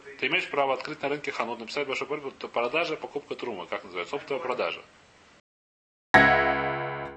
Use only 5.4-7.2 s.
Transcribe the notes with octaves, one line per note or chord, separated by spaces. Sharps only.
C#2 E5 F#5 G#6 A#6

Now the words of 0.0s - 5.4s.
Ты имеешь право открыть на рынке ханут, написать большой корпус, это продажа, покупка трумы, как называется, оптовая продажа.